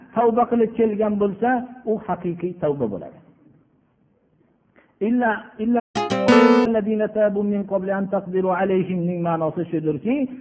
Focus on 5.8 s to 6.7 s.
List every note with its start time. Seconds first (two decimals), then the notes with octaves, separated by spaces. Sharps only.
5.95 F4 G#4
6.10 G3 C4
6.28 A#3 B3 A4